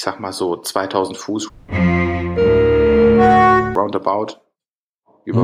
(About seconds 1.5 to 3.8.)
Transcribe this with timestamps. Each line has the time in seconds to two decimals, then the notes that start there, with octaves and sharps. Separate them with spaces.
1.69 F2 F3
2.37 D2 A2 A#4
3.18 F#4